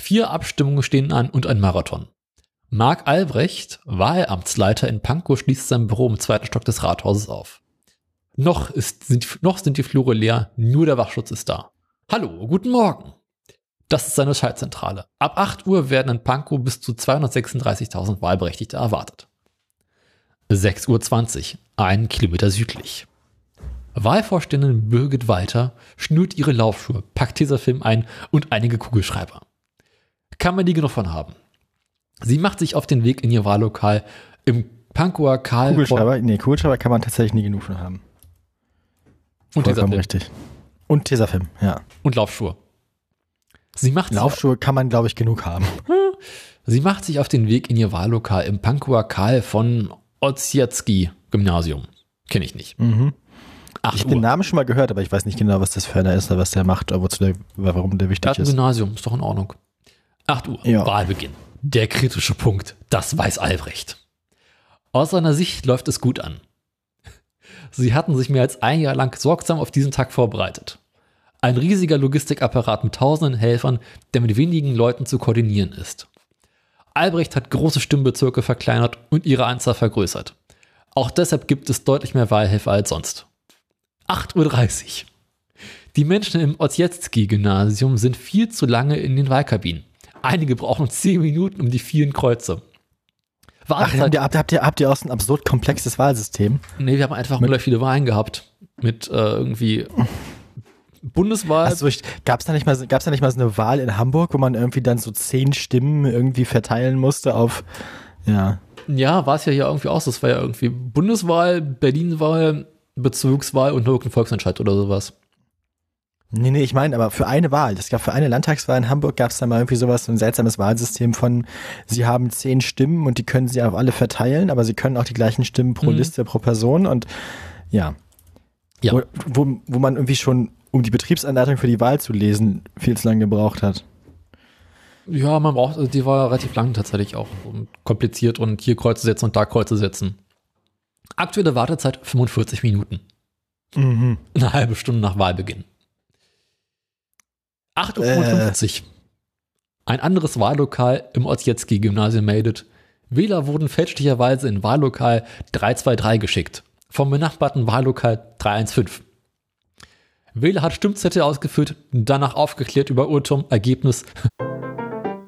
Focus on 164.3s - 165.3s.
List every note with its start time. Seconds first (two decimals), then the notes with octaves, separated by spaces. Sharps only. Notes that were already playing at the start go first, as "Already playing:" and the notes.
164.39 C2 C3 E3 A3 C5
164.62 C4 C5
164.78 A#3 A#4
164.91 A3 A4
165.04 G3 G4